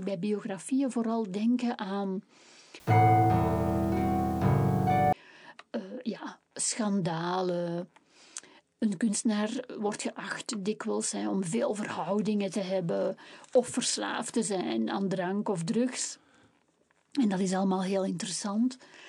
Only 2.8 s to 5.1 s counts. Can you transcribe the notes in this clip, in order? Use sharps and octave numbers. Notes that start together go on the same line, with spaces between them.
E1 A2 C4 F#5 C7
E2 G3
C4 F#4
F#1 A2 F#4
D5 F#5